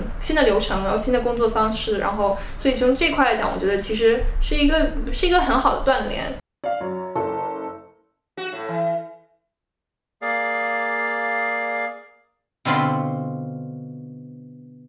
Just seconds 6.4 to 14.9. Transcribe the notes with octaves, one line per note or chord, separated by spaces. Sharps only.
D5 F5
F#2 C#5
F#1 A4
F#4
A2
E3
A#3 G#4 D5 F5
B2 D3 C4 F4 B5 C6